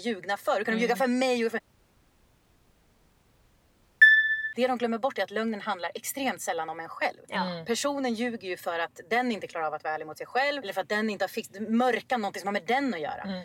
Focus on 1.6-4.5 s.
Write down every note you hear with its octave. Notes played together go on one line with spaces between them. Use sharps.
A6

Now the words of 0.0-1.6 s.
ljugna för. Hur kan de ljuga för mig? Och för...